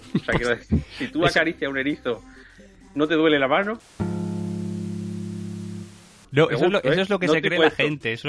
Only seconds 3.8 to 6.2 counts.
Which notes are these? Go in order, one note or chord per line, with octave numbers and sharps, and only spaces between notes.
G#2 F3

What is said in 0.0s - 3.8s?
O sea, quiero decir, si tú acaricias un erizo, ¿no te duele la mano?